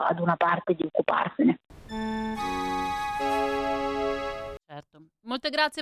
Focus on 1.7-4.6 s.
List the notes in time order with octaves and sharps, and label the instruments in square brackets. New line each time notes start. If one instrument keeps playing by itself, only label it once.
[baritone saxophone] A3 [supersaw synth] A6
[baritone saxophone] F#2 [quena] G#5 [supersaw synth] C#6 D#6 B6
[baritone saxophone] C#4 [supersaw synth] G#4 C#5 E5